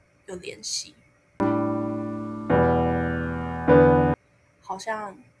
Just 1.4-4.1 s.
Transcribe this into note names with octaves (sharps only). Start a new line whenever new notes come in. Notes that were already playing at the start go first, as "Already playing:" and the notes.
Already playing: A2 G3 D4
E2 B2 G3
E2 D3 B3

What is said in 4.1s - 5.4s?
好像